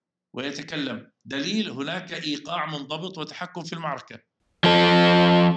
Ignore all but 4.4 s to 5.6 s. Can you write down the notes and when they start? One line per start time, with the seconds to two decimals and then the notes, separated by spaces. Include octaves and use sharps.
4.64 F3 A4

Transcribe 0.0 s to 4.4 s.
ويتكلم. دليل هناك إيقاع منضبط وتحكم في المعركة.